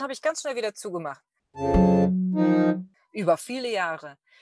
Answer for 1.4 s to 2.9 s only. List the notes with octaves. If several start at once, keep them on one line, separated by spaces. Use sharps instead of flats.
F2 C#3 A5
F#3
D#3 F3 D#4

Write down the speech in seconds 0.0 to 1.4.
habe ich ganz schnell wieder zugemacht,